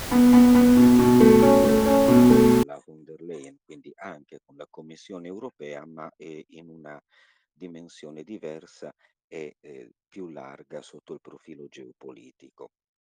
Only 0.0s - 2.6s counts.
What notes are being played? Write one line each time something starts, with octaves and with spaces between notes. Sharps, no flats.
B3
B3
B3
B2
B2
A3
C#4
A3
C#4
B2
A3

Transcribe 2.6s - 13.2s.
la von der Leyen, quindi anche con la Commissione europea, ma in una dimensione diversa e eh, più larga sotto il profilo geopolitico.